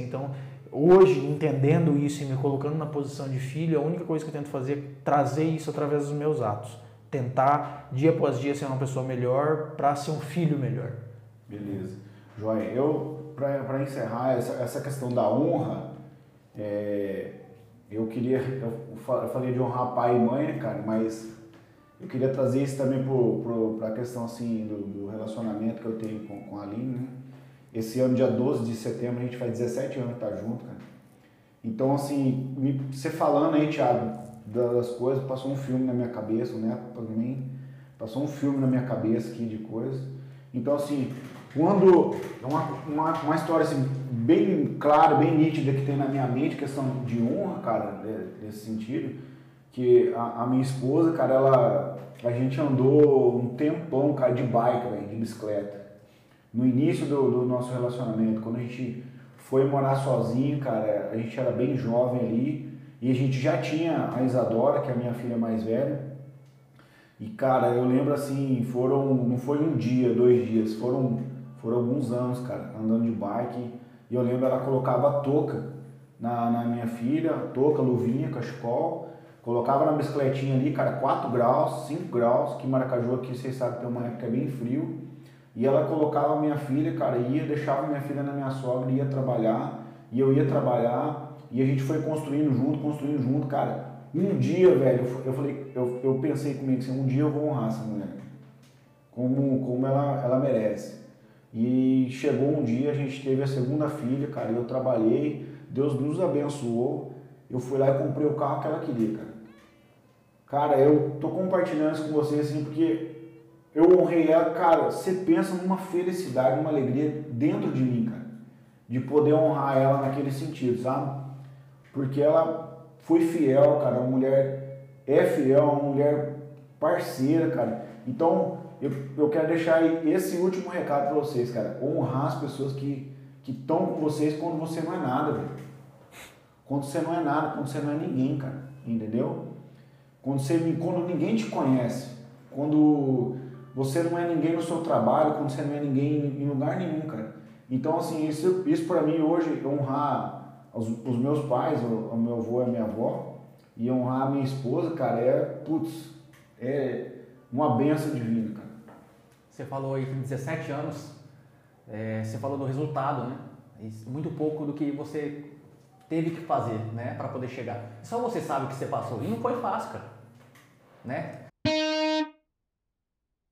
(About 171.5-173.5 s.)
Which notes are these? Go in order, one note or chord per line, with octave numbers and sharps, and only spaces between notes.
D#4